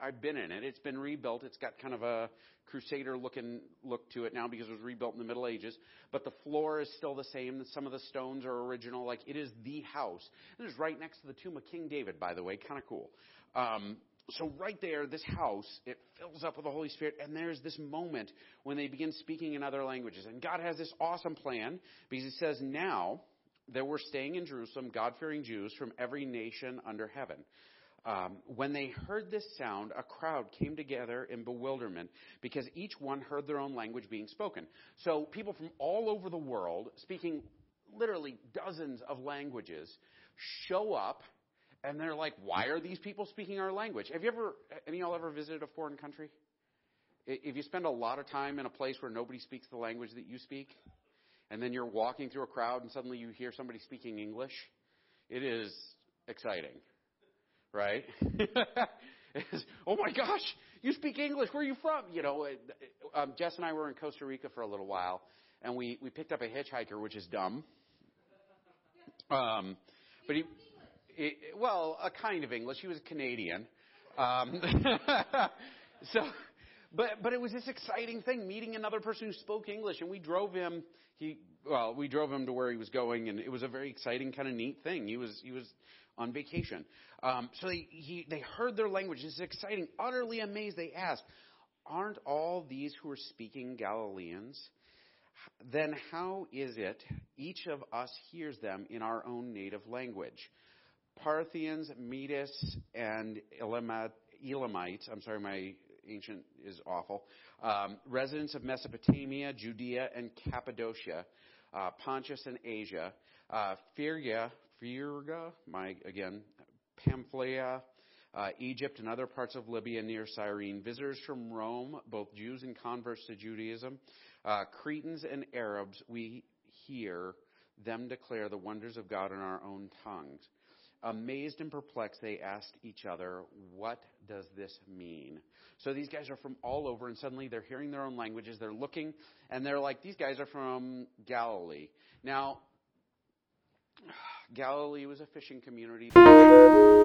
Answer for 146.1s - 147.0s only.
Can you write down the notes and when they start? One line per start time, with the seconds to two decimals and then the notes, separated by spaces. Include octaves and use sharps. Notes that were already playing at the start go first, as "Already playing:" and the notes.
146.16 F4
146.26 D#4 A#4
146.50 B4
146.74 G#4